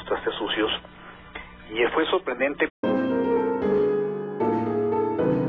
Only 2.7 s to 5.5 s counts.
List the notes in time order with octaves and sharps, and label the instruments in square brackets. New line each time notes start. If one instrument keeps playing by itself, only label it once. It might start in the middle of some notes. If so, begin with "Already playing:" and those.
[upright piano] A#2 G3 C4 E4 C5
A#4
A#4
A4
D2 D3 G3 B3 G#4
A2 F3 A#3 D4 A4
G#4
A4
D2 C3 D#3 F#3 B3 B4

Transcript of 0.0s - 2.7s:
trastes sucios. Y fue sorprendente